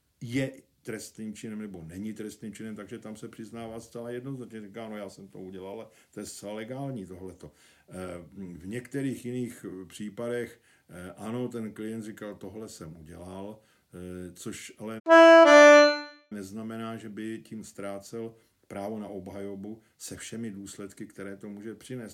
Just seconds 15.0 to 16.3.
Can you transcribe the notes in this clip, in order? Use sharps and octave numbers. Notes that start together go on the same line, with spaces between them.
E4
D4